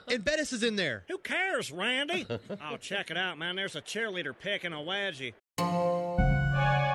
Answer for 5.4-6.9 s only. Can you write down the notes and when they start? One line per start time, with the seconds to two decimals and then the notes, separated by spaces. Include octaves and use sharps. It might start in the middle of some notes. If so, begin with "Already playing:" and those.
5.58 F3
6.18 C#3 F#5
6.54 C#5 D5 G#5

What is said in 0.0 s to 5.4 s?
And Bettis is in there. Who cares, Randy? oh, check it out, man. There's a cheerleader picking a wedgie.